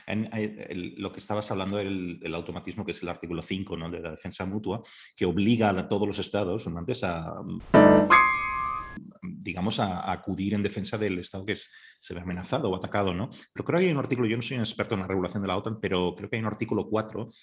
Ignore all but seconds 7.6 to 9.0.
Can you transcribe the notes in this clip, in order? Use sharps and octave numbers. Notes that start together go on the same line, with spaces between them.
G1 A3 D#4 D5
C6 D6 D#6 G#6 C7 C#7